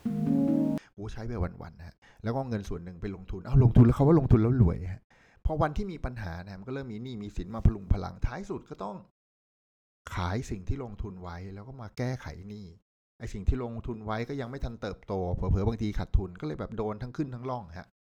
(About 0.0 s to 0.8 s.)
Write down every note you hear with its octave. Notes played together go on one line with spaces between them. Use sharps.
D#3 G#3 A#3
C#4
D#4